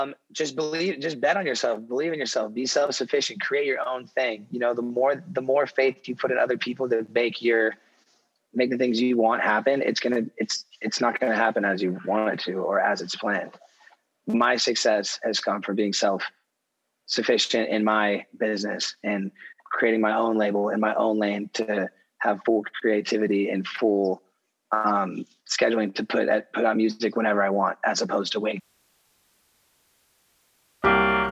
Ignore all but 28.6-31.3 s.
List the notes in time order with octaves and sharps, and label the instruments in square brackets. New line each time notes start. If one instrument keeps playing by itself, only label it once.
[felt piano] C2 G4 [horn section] F#3 A#3 D5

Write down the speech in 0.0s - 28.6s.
um just believe just bet on yourself believe in yourself be self-sufficient create your own thing. You know the more the more faith you put in other people to make your make the things you want happen, it's gonna it's it's not gonna happen as you want it to or as it's planned. My success has come from being self sufficient in my business and creating my own label in my own lane to have full creativity and full um, scheduling to put at, put out music whenever I want, as opposed to waiting